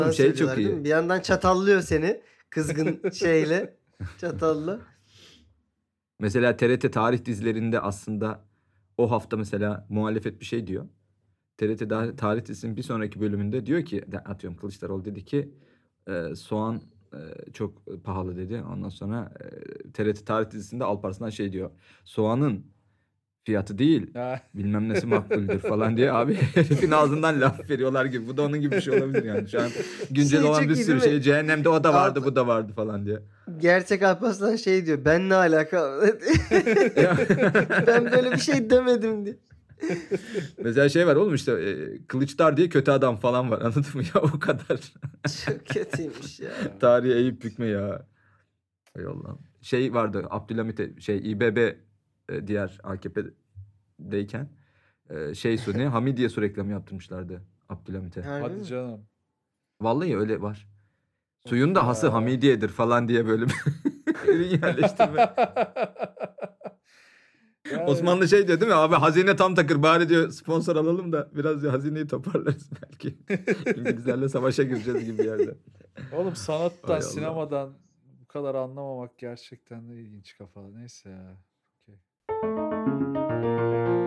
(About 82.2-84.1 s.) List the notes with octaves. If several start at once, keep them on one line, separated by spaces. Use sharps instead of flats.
A4
A3
D#4
A3
C#3
C#3
D#4
A#2
A#3
A#2
A#3
F3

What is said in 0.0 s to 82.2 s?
Oğlum şey çok söylüyorlar değil iyi. mi? Bir yandan çatallıyor seni kızgın şeyle çatalla. Mesela TRT tarih dizilerinde aslında o hafta mesela muhalefet bir şey diyor. TRT da- tarih dizisinin bir sonraki bölümünde diyor ki de- atıyorum Kılıçdaroğlu dedi ki e, soğan e, çok pahalı dedi. Ondan sonra e, TRT tarih dizisinde Alparslan şey diyor. Soğanın fiyatı değil bilmem nesi makbuldür falan diye abi herifin ağzından laf veriyorlar gibi. Bu da onun gibi bir şey olabilir yani. Şu an güncel Şey olan bir sürü şey. Cehennemde o da vardı Alp- bu da vardı falan diye. Gerçek Alparslan şey diyor. Ben ne alaka? ben böyle bir şey demedim diye. Mesela şey var oğlum işte e, Kılıçdar diye kötü adam falan var anladın mı ya o kadar. Çok kötüymüş ya. Tarihi eğip bükme ya. Hay Allah'ım. Şey vardı Abdülhamit'e şey İBB e, diğer AKP'deyken e, şey su ne Hamidiye su reklamı yaptırmışlardı Abdülhamit'e. Hadi mi? canım. Vallahi öyle var. Suyun da hası. Hamidiye'dir falan diye böyle bir yerleştirme. Osmanlı şey diyor değil mi? Abi hazine tam takır bari diyor sponsor alalım da biraz ya hazineyi toparlarız belki. İngilizlerle savaşa gireceğiz gibi bir yerde. Oğlum sanattan, Allah. sinemadan bu kadar anlamamak gerçekten de ilginç kafa. Neyse ya. Okey.